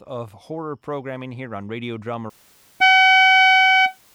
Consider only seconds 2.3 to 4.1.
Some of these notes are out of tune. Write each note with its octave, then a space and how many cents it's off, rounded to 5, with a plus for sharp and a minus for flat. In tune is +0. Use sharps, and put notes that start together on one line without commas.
F#5 +40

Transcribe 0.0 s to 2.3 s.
of horror programming here on Radio Drama